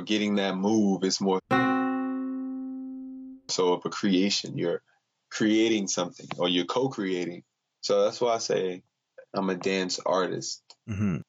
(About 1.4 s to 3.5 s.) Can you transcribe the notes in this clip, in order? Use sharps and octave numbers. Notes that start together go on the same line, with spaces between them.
C4 F#4